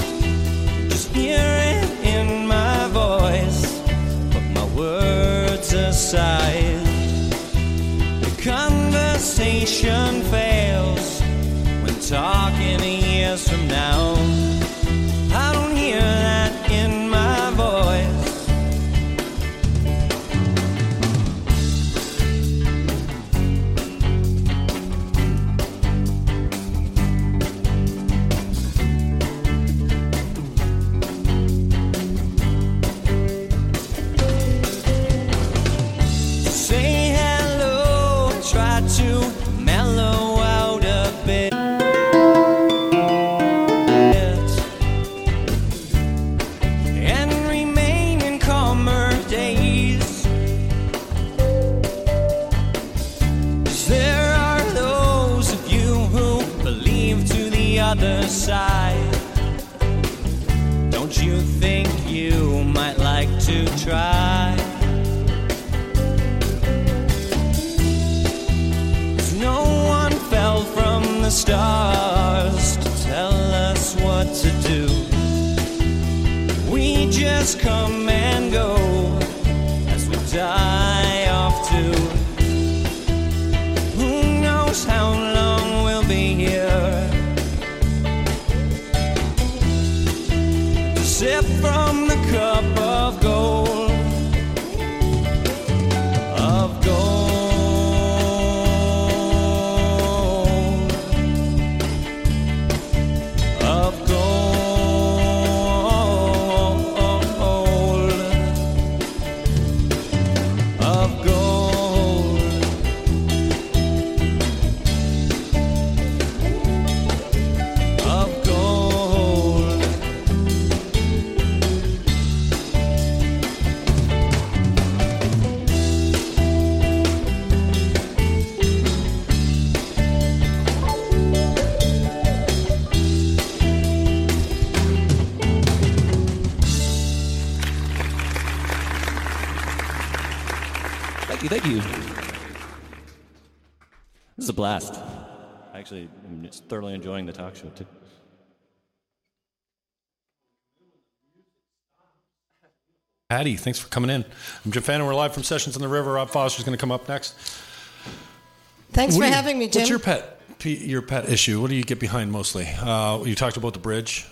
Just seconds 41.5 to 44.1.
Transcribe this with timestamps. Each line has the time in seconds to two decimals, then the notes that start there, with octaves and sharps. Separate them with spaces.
41.51 B3
41.80 C5
41.94 A#4
42.13 E4
42.35 E4
42.69 D6
42.92 F3
43.08 B5
43.39 D#4
43.68 A4
43.88 B2